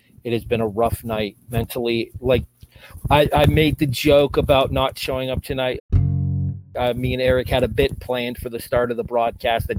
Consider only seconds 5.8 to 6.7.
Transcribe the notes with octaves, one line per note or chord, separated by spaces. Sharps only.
F#2 C#3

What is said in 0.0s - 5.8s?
It has been a rough night mentally. Like I, I made the joke about not showing up tonight.